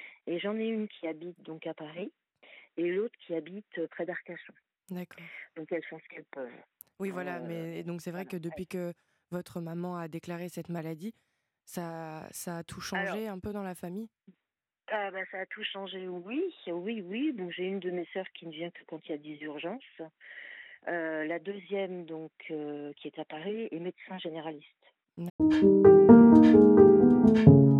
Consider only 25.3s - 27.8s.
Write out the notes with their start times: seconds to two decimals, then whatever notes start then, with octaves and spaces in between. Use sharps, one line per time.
25.40 D#4
25.62 G3
25.85 G4
26.09 A#3
26.32 D#4
26.54 G#3
26.77 G4
27.00 B3
27.23 A3
27.47 C#3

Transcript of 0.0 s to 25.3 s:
et j'en ai une qui habite donc à Paris, et l'autre qui habite euh, près d'Arcachon. D'accord. Donc elles font ce qu'elles peuvent. Oui, voilà, Euh, mais et donc c'est vrai voilà. que depuis que votre maman a déclaré cette maladie, Ça, ça a tout changé un peu dans la famille? Ah bah, ça a tout changé, oui, oui, oui. Bon, j'ai une de mes sœurs qui ne vient que quand il y a des urgences. Euh, la deuxième, donc, euh, qui est à Paris, est médecin généraliste.